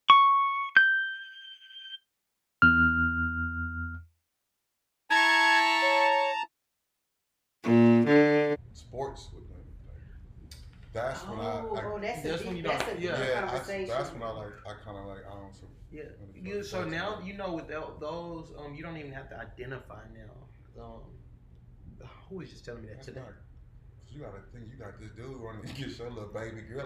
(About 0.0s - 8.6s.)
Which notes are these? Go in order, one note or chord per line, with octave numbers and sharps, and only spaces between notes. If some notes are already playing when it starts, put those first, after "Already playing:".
C#6
G6
E2 F6
E4 A5 A#5 C#6 G#6
C#5
A#2
D3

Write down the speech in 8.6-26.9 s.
sports with women. Like, that's when I Oh, like, oh, that's, That's a when you that's don't- a deep yeah. yeah, I, conversation. that's when I like I kind of like I don't. So, yeah. You, so now you know with tho- those um you don't even have to identify now. Um, who was just telling me that that's today? not. You gotta think you got this dude running to get your little baby girl.